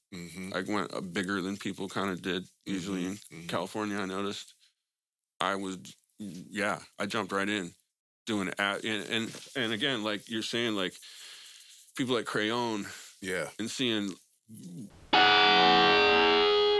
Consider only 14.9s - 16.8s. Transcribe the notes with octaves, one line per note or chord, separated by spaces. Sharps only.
G#4 F#5